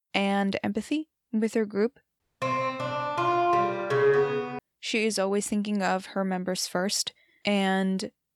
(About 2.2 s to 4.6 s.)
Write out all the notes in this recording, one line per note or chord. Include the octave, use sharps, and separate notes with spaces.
C4
D4
F4
G3
C#3
B3